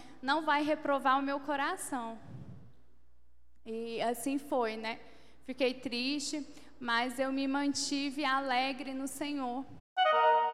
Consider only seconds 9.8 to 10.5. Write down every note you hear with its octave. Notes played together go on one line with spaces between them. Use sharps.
F#5
D#5
A#4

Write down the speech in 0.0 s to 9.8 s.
não vai reprovar o meu coração. E assim foi, né? Fiquei triste, mas eu me mantive alegre no Senhor,